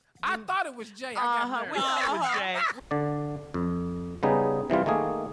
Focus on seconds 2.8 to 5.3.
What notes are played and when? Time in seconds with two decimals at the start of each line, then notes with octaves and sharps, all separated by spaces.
2.91 D3 D5
3.54 F2
4.23 C#3 G3 B3 D#4 G#4
4.70 C3 E3 G3 F4
4.86 D#3 A3 A#3 G#4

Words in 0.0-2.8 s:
I thought it was Jay. Uh got huh. nervous. We thought it was Jay.